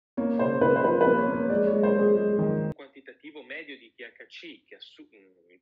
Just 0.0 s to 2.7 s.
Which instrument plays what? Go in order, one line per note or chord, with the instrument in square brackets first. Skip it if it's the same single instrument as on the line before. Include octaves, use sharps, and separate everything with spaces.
[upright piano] A#3 C#5
C#3 C5
C#3 B4
C5
F3 B4
B4
A#3
C#5
A#3 C#5
G#3 D5
C#5
G#3
C5
G#3 G#4
G#3
D#3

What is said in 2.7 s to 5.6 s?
quantitativo medio di THC che assu- il